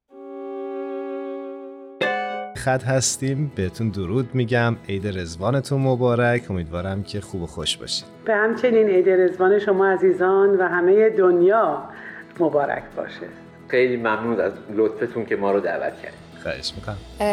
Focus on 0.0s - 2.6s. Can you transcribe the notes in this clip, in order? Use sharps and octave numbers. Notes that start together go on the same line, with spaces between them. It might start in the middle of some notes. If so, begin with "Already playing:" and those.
C#4 G4
G#3 C5 D5 F#5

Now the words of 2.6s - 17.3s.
خط هستیم. بهتون درود میگم. عید رزوانتون مبارک. امیدوارم که خوب و خوش باشید. به همچنین عید رزوان شما عزیزان و همه دنیا مبارک باشه. خیلی ممنون از لطفتون که ما رو دعوت کردید. خواهش می‌کنم.